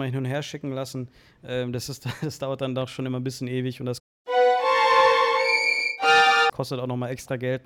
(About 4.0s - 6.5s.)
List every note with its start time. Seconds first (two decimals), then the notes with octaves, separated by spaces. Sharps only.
4.28 B4 F#5
4.63 A#4 C5 A5 C6 C#6
5.39 C#7 D7
6.01 A#4 G5 D6 D#6 F6 A6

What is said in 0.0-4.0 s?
hin und her schicken lassen. Ähm, das, ist, das dauert dann doch schon immer ein bisschen ewig und das